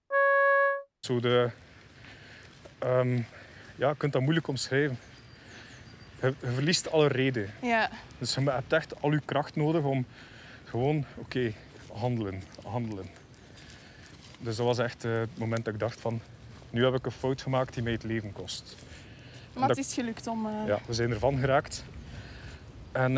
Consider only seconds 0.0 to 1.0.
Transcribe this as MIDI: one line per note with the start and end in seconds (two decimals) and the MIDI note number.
0.13 0.77 73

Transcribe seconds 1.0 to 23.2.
Zo de, ehm, ja, je kunt dat moeilijk omschrijven. Je, je verliest alle reden. Ja. Dus je hebt echt al je kracht nodig om gewoon, oké, handelen, handelen. Dus dat was echt eh, het moment dat ik dacht van, nu heb ik een fout gemaakt die mij het leven kost. Maar Dat- het is gelukt om... eh, Ja, we zijn ervan geraakt. En